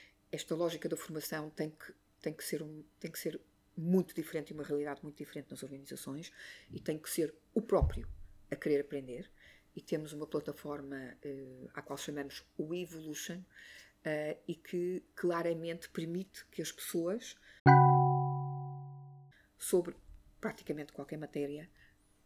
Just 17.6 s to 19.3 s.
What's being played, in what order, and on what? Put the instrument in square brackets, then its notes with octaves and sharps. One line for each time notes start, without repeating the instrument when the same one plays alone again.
[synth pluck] C#3 F#4 F#5 G5 B5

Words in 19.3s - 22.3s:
sobre praticamente qualquer matéria,